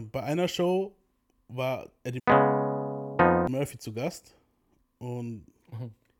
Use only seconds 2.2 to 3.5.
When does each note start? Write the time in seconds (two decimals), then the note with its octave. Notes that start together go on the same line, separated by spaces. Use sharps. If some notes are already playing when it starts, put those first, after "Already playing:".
2.28 C#3 G#3 B3
3.19 F2 F3 B3 D#4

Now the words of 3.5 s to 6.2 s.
Murphy zu Gast und